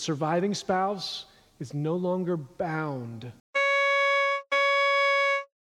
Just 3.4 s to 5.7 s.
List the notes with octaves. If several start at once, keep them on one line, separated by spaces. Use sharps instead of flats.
C#5
C#5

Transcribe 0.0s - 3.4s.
surviving spouse is no longer bound